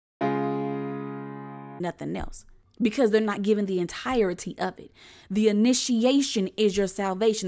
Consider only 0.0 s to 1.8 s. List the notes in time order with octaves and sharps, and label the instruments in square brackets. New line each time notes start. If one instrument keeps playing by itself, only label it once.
[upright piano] C#3 G#3 F4 G#4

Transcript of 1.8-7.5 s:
nothing else because they're not given the entirety of it. The initiation is your salvation.